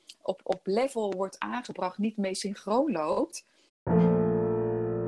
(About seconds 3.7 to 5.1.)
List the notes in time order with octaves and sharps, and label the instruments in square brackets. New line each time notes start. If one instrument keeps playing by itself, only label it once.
[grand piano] A#1 A#2 F3 A3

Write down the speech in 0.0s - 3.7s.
op, op level wordt aangebracht, niet mee synchroon loopt,